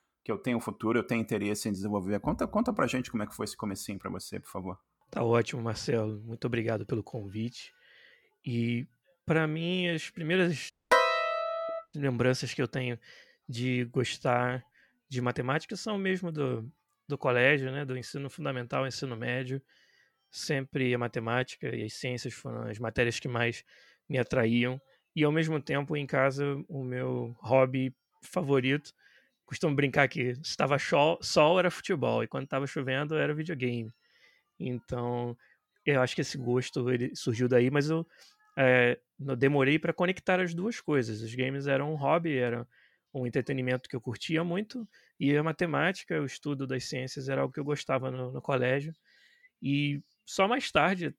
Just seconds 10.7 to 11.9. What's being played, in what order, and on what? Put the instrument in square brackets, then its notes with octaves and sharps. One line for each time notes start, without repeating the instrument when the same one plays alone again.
[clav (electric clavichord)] B4 C5 [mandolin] D#5 E5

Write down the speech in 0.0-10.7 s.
que eu tenho futuro, eu tenho interesse em desenvolver. Conta, conta pra gente como é que foi esse comecinho para você, por favor. Tá ótimo, Marcelo. Muito obrigado pelo convite. E para mim, as primeiras